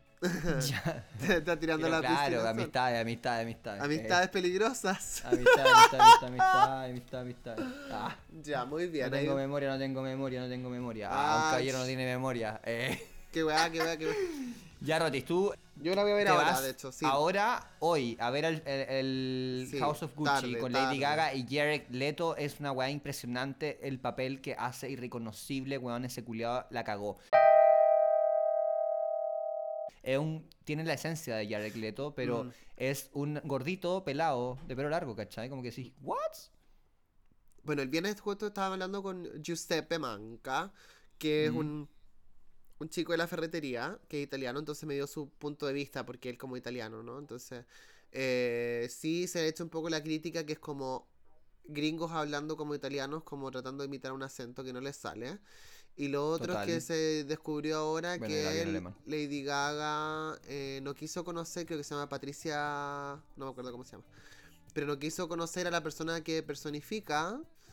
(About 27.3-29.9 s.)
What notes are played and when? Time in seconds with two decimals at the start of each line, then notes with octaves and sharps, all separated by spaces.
27.33 D#5 E5 G5